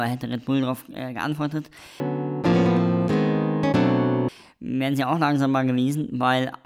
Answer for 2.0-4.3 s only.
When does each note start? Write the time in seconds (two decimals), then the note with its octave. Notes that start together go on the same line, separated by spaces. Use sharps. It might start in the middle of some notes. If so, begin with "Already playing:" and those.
Already playing: D3 F#3 B3 C#4
2.44 A2 F3 A#3 C4 D4
2.55 B3 C#4
2.66 B3
2.76 C4
3.09 D#3 G#3 B3 C4
3.63 C#4
3.74 B2 F#3 A3 C4 D4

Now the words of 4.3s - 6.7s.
wären sie auch langsamer gewesen, weil,